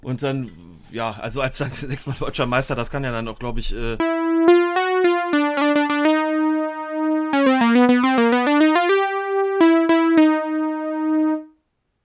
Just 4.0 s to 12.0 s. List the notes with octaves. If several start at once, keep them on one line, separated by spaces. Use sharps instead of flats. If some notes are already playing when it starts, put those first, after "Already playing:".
Already playing: E4
F4
F#4
F4
D4
C#4
D4
D4
D4
D#4
C#4
C4
A#3
B3
B3
C4
A#3
B3
D4
D#4
F4
G4
E4
E4
D#4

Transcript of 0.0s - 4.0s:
und dann, ja, also als dann sechsmal deutscher Meister, das kann ja dann auch, glaube ich, äh,